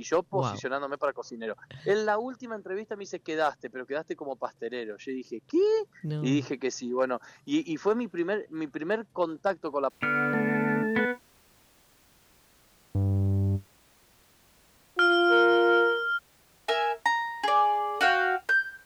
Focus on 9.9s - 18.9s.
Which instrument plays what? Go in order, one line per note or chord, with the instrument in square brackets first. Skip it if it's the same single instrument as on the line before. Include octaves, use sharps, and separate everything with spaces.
[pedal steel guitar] D3 B3 F6
[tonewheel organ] A3 A5
[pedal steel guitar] B3 B4
[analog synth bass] G2
[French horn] F4 [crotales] F6
[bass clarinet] A#4
[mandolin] A#4 E5 G#5
A#5
G#4 D5
F#4 F5 G5
G6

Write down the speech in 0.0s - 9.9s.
y yo Wow. posicionándome para cocinero. En la última entrevista me dice, quedaste, pero quedaste como pastelero. Yo dije, ¿qué? No. Y dije que sí, bueno, y, y fue mi primer, mi primer contacto con la